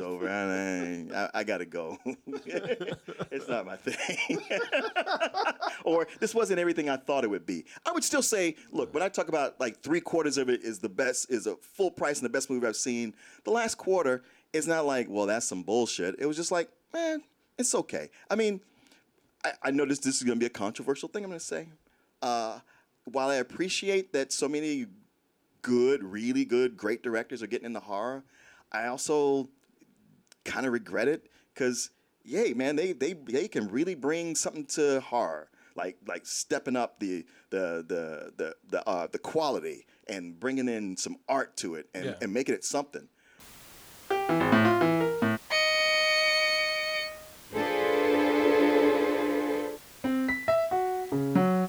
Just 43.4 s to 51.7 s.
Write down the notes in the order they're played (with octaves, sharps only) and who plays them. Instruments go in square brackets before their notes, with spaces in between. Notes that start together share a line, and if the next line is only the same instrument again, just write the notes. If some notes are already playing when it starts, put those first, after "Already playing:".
[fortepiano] G4
E3
G#1
A2
F4
E3
A#4
A2
[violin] D#5 C#7
[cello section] D4 F4 G#4 A4 B4 C5
[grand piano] C4
B6
E5
F#4
C#3
F#3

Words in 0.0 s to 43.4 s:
over. I, I, I gotta go. it's not my thing. or this wasn't everything I thought it would be. I would still say, look, when I talk about like three quarters of it is the best, is a full price and the best movie I've seen. The last quarter it's not like, well, that's some bullshit. It was just like, man, it's okay. I mean, I, I know this, is to be a controversial thing I'm to say. Uh, while I appreciate that so many good, really good, great directors are getting in the horror, I also kind of regret it because, yay, man, they, they they can really bring something to horror, like like stepping up the the the the the, uh, the quality and bringing in some art to it and, Yeah. and making it something.